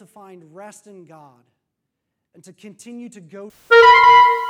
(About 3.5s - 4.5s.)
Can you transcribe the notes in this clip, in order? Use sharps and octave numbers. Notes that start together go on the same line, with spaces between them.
A#4
B5
C6
B5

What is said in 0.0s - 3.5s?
to find rest in God and to continue to go